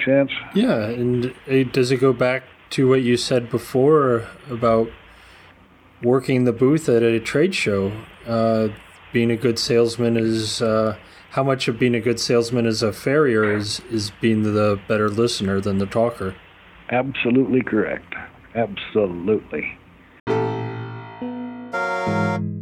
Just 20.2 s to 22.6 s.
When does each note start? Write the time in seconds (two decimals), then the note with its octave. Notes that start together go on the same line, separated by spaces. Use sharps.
20.27 A1 A#2 G4 A4
21.22 B3
21.73 F#3 A#4 F5
22.07 G#2 E3 G#3